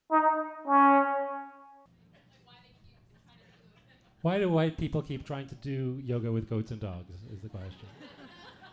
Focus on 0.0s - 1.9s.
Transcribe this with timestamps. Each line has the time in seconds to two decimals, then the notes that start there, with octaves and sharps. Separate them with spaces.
0.11 D#4
0.67 C#4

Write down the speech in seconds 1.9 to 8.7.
like, why they keep trying to do those. Why do white people keep trying to do yoga with goats and dogs? Is the question.